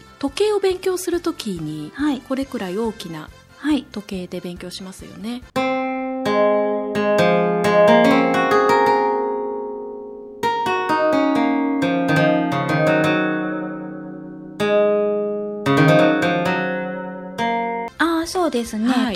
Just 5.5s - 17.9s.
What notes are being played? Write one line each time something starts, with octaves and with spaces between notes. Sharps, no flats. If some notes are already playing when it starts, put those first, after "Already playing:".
C4
G#3
G#3
F3
G#3
A#3
C#4
C4
F#4
G#4
A#4
A#4
A#4
F#4
D#4
C#4
A#3
F3
D#3
F3
C#3
D#3
F#3
F#3
G#3
C#3
D#3
F3
F#3
F3
F#3
A#3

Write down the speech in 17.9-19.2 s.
ああそうですね、はい。